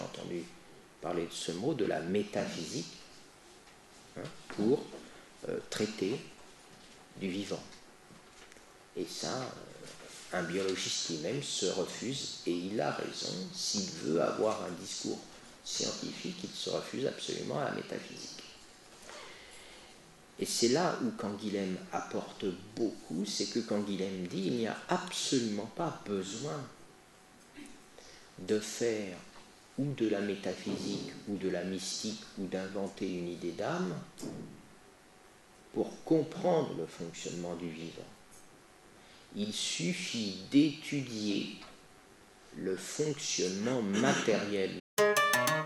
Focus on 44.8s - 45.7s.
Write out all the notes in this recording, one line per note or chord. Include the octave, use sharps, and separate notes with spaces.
G#3
D5
B2
D#3